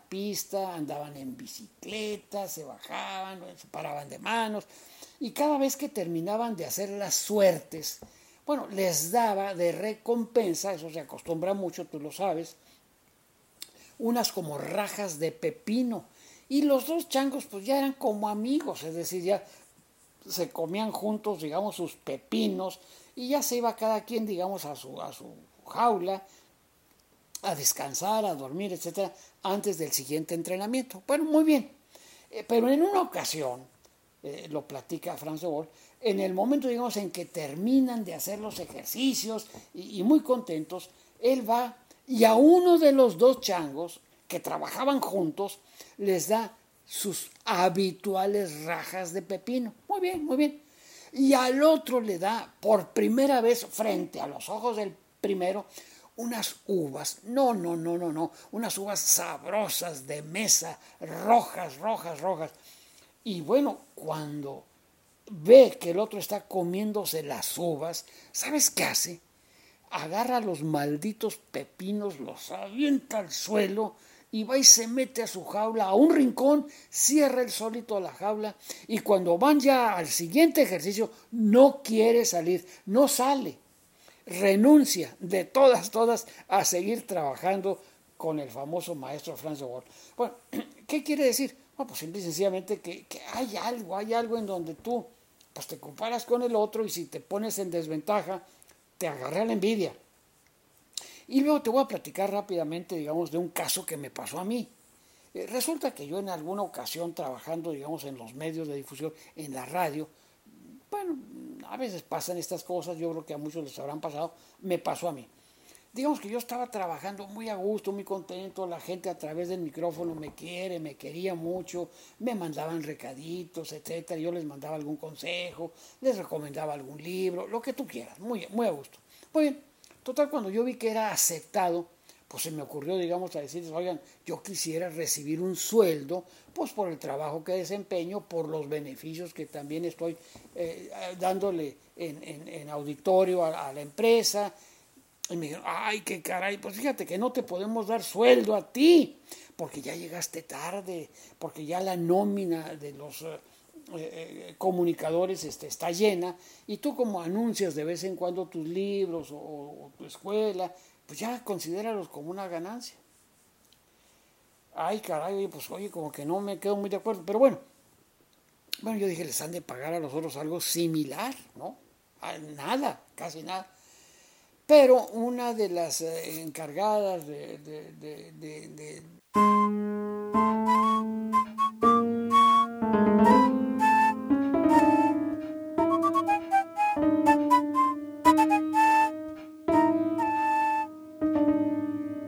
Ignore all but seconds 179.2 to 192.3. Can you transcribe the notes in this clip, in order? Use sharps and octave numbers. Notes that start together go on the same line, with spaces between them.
G#3 C6
A3 C6
B5
C6
C#6
C6
C#6
A#3 D6
C#6
A3
G#3
G#3
A3
B3 A#5
C4 B5
A5
C#4
E4
D#4
D4 A#5
D#4 A5
E4 A#5
C#6
D6
C#6
G#5
G5
G#5
D4
D#4
D4 A5
B5
C6
D#4 B5
A5
G#5
A5
E4
D#4 A#5
A#5
A5
D#4
D4
D#4